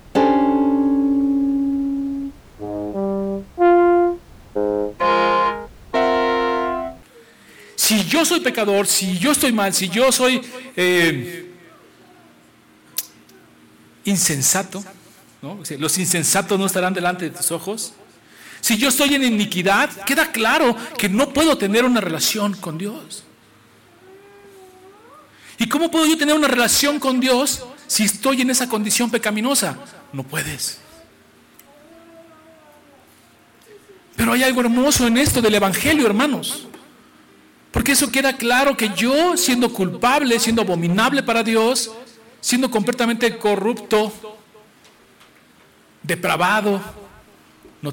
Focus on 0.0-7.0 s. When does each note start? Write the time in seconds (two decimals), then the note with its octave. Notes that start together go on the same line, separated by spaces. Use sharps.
0.15 C#4 D4 G4 A4 C5
2.60 G#2
2.93 G3
3.60 F4
4.55 G#2
5.00 F3 G#3 F4 A#4
5.94 C4 F4 A#4 E5 F#5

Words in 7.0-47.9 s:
Si yo soy pecador, si yo estoy mal, si yo soy eh, insensato, los insensatos no estarán delante de tus ojos. Si yo estoy en iniquidad, queda claro que no puedo tener una relación con Dios. ¿Y cómo puedo yo tener una relación con Dios si estoy en esa condición pecaminosa? No puedes. Pero hay algo hermoso en esto del Evangelio, hermanos. Porque eso queda claro que yo, siendo culpable, siendo abominable para Dios, siendo completamente corrupto, depravado, no